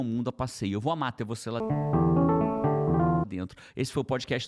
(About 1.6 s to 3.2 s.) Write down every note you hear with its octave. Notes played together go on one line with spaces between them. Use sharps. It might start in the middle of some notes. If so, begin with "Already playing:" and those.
Already playing: A3
D3
E2 G4
C#4
A4
A3
D3 G4
E2
G4
F4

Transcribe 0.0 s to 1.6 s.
mundo a passeio. Eu vou amar ter você lá